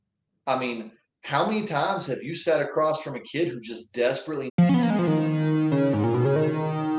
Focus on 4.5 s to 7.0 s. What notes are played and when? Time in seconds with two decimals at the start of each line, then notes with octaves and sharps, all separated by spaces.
4.58 F3
4.69 C#4
4.74 B3
4.83 A#3
4.90 G#3
4.99 F3
5.07 D#3
5.72 C#3
5.93 G#2
6.04 A#2
6.14 B2
6.25 C#3
6.36 D#3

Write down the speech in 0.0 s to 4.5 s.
I mean, how many times have you sat across from a kid who just desperately